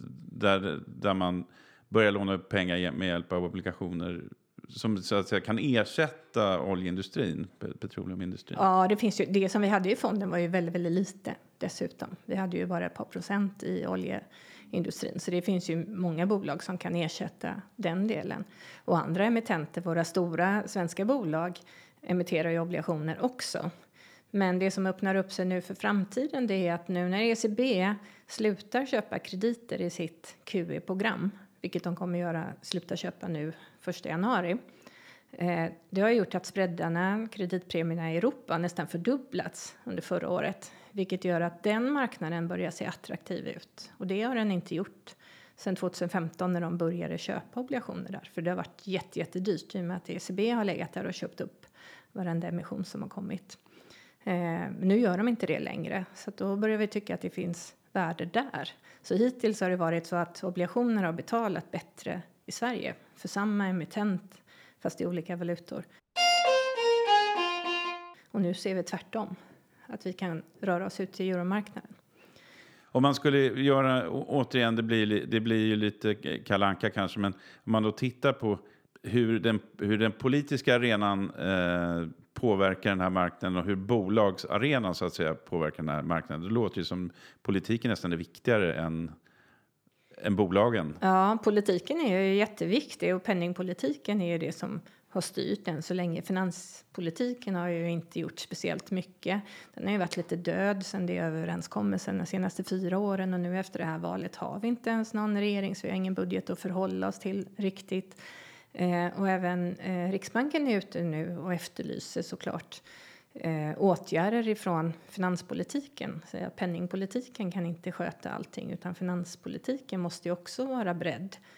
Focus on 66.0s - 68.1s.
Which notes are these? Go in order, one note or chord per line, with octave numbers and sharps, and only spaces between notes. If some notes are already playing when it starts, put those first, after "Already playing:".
F5
C5
A#4
G#4
F4
F4